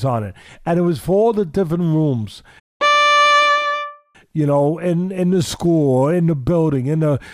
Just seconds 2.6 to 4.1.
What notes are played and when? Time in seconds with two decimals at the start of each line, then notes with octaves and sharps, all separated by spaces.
2.82 D5